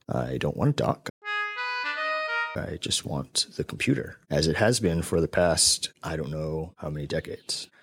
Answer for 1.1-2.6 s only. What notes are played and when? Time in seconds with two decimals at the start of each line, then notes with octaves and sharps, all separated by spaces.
1.24 G#4
1.57 B4
1.84 D4
1.97 D#5
2.28 A#4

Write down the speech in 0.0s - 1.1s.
I don't want a dock.